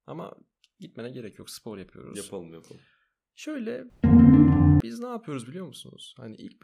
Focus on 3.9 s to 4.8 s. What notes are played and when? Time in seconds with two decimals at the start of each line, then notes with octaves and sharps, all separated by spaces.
4.04 F2 D3 A#3
4.19 C4
4.34 D4
4.48 F2 D3